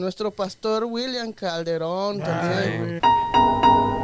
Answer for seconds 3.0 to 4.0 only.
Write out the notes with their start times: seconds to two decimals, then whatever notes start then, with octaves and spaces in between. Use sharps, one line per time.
3.03 A#5
3.34 A#5
3.63 A#5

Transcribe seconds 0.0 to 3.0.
Nuestro pastor William Calderón también.